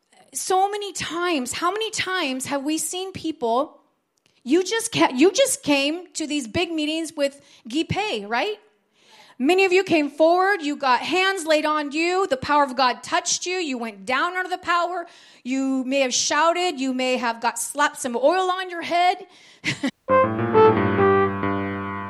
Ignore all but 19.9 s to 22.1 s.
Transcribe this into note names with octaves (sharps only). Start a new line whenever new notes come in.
G2 C5
A2
A#2
G2 A4
A2
G2
G2 G4
G2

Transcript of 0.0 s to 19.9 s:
so many times, how many times have we seen people? You just ca- you just came to these big meetings with Gipe, right? Many of you came forward, you got hands laid on you, the power of God touched you, you went down under the power, you may have shouted, you may have got slapped some oil on your head.